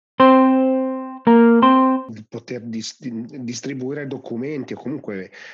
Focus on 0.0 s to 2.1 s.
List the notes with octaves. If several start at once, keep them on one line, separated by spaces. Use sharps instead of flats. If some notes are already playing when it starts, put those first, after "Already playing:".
C4 C5
A#3 A#4
C4 C5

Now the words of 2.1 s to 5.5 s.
il poter dis- distribuire documenti o comunque